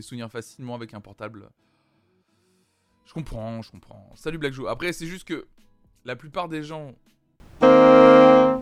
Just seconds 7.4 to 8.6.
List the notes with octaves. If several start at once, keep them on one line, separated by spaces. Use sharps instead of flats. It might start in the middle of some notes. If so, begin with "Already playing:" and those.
D#3 A#3 C4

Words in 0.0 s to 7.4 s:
souvenirs facilement avec un portable. Je comprends, je comprends. Salut Black Joe. Après, c'est juste que la plupart des gens